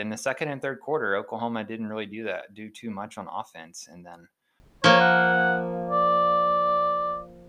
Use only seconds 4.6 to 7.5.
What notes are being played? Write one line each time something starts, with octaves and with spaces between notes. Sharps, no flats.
F3 A#3 C#5
F#5
D5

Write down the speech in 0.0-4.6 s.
In the second and third quarter, Oklahoma didn't really do that, do too much on offense, and then,